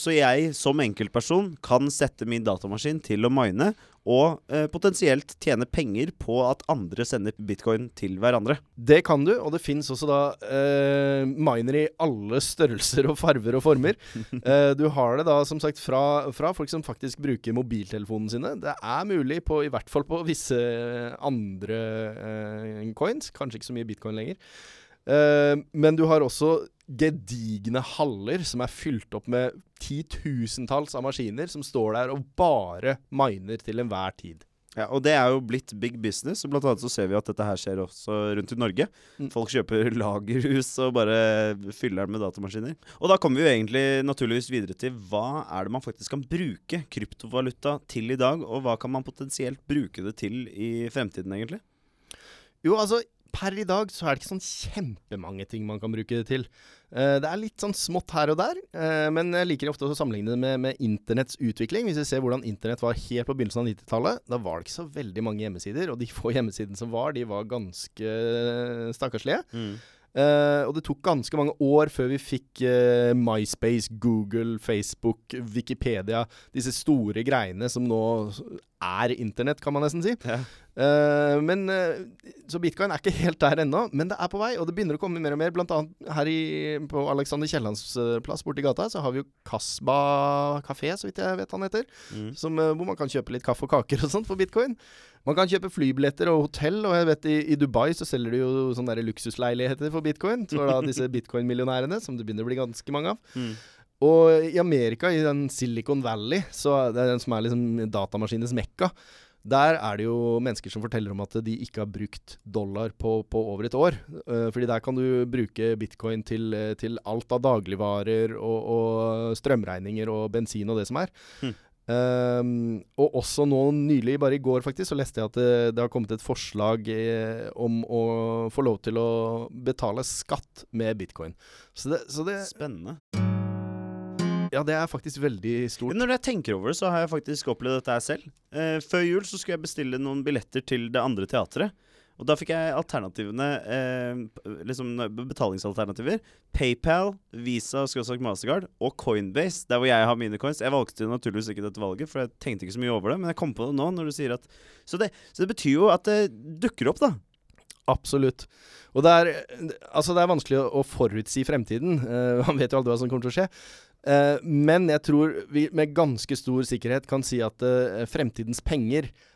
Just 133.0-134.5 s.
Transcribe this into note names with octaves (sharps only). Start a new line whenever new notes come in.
G#2 F#3
F2 F3 G#3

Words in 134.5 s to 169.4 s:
Ja, det er faktisk veldig stort. Når jeg tenker over det, så har jeg faktisk opplevd dette selv. Eh, før jul så skulle jeg bestille noen billetter til det andre teatret. Og da fikk jeg alternativene eh, Liksom betalingsalternativer. PayPal, Visa, skråstrek Mastercard og Coinbase. Der hvor jeg har mine coins. Jeg valgte naturligvis ikke dette valget, for jeg tenkte ikke så mye over det. Men jeg kom på det nå når du sier at Så det, så det betyr jo at det dukker opp, da. Absolutt. Og det er, altså det er vanskelig å, forutsi fremtiden. Uh, man vet jo aldri hva som kommer til å skje. Uh, men jeg tror vi med ganske stor sikkerhet kan si at uh, fremtidens penger